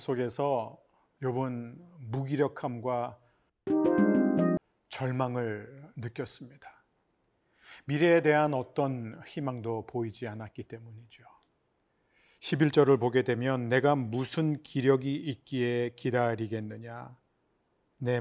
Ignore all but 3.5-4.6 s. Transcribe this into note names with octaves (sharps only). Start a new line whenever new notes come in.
D#4 G4
F4 C5
G3 G#3 D4
C4
F3 D#5